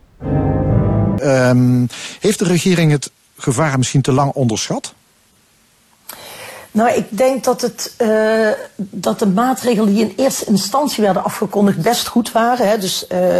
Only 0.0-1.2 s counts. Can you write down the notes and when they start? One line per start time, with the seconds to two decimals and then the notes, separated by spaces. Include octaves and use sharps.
0.22 G1 C#2 D3 D#3 C4
0.67 A1 G#2 E3 G3